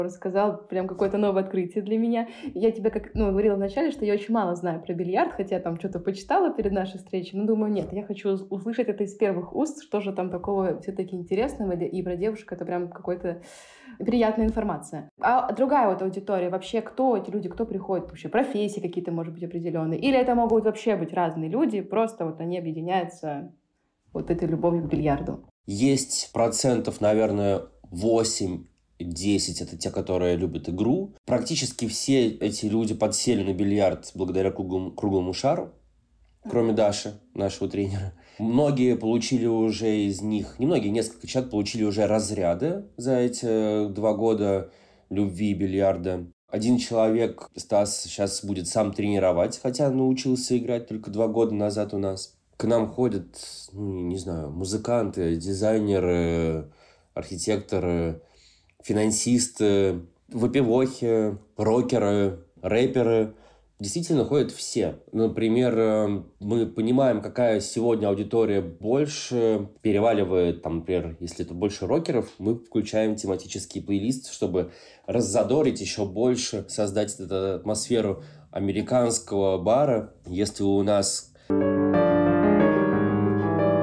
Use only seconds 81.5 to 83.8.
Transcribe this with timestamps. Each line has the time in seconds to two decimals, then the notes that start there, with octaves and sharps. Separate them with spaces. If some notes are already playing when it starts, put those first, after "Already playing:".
Already playing: G2 G3 A4
81.61 G2 C#5
81.77 D3
81.93 F3 D5
82.10 G2
82.26 F3
82.43 G#3
82.60 D#3 C#5
82.76 G3
82.93 G#2
83.09 G#2
83.26 G3
83.42 E3
83.59 G3 D5